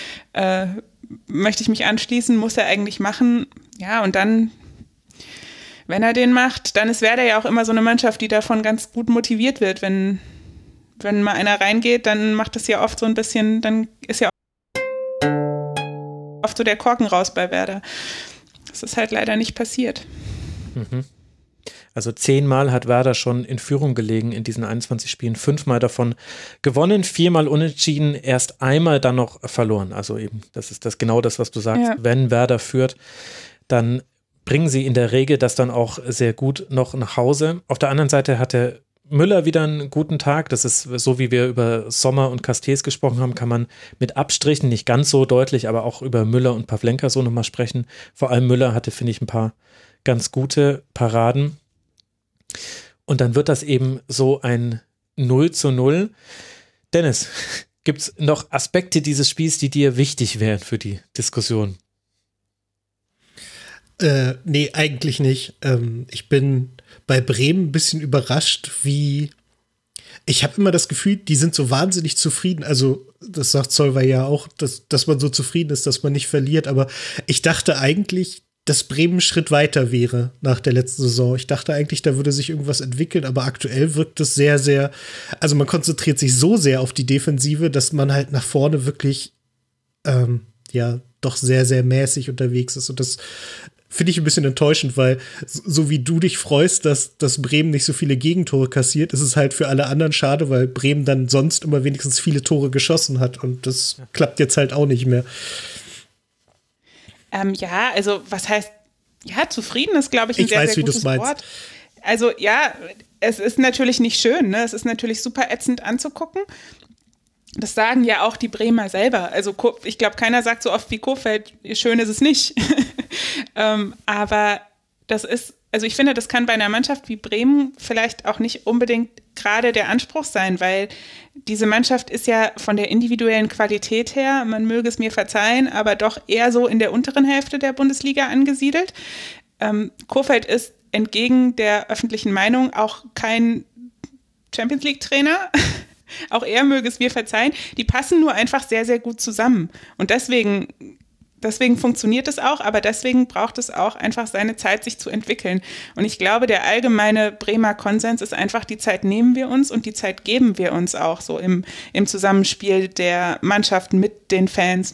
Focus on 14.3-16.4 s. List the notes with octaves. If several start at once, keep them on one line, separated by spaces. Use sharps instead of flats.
C5
D3
G#5